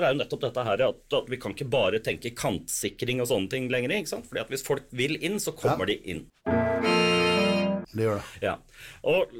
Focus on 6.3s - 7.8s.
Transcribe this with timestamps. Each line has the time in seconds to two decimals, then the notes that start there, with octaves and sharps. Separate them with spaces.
6.46 F2 A#2 E5
6.82 F3 A4 D#5 F6
7.36 G3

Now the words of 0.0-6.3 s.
er jo nettopp dette her at, at vi kan ikke bare tenke kantsikring og sånne ting lenger. ikke sant? Fordi at Hvis folk vil inn, så kommer Ja. de inn.